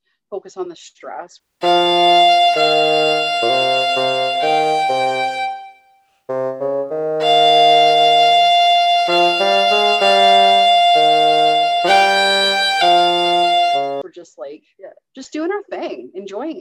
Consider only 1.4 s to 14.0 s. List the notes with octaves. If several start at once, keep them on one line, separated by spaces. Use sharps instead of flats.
F3 F5
D#3 F5
A#2
C3
C3
D#3 G5
C3
C3
C#3
D#3
F5
F3 F5
G3
G#3
G3 F5
D#3
F3
G3 G5
F3 F5
C#3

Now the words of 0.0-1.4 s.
focus on the stress.